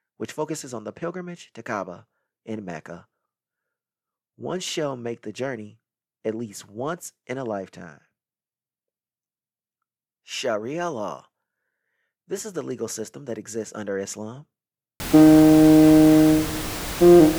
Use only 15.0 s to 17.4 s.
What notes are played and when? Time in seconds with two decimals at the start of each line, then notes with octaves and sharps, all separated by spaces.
15.14 D#3
17.01 F3
17.20 D#3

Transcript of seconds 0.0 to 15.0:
which focuses on the pilgrimage to Kaaba in Mecca one shall make the journey at least once in a lifetime. Sharia law. This is the legal system that exists under Islam.